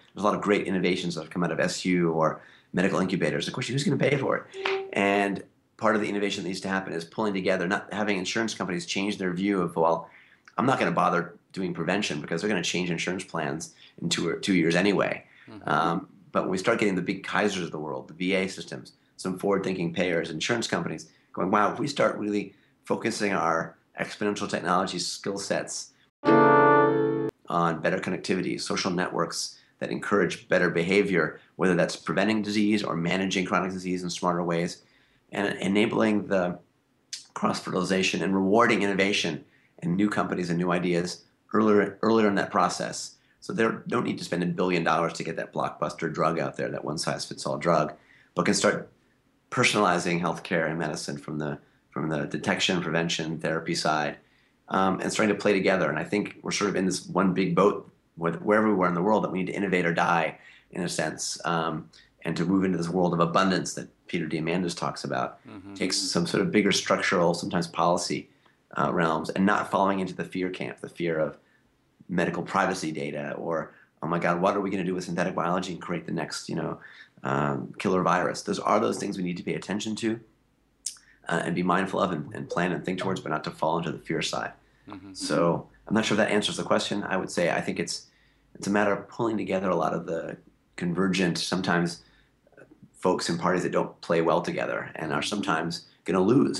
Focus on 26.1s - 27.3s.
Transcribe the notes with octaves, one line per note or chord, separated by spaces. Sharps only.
C#3 E3 A#3 D4 A4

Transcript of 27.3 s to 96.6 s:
on better connectivity, social networks that encourage better behavior, whether that's preventing disease or managing chronic disease in smarter ways, and enabling the cross fertilization and rewarding innovation and new companies and new ideas earlier earlier in that process. So they don't need to spend a billion dollars to get that blockbuster drug out there, that one size fits all drug, but can start personalizing healthcare and medicine from the from the detection, prevention, therapy side, um, and starting to play together. And I think we're sort of in this one big boat wherever we are in the world that we need to innovate or die, in a sense, um, and to move into this world of abundance that Peter Diamandis talks about. Mm-hmm. Takes some sort of bigger structural, sometimes policy uh, realms, and not falling into the fear camp, the fear of medical privacy data or oh my god what are we going to do with synthetic biology and create the next you know um, killer virus those are those things we need to pay attention to uh, and be mindful of and, and, plan and think towards but not to fall into the fear side mm-hmm. so i'm not sure if that answers the question i would say i think it's it's a matter of pulling together a lot of the convergent sometimes folks in parties that don't play well together and are sometimes going to lose.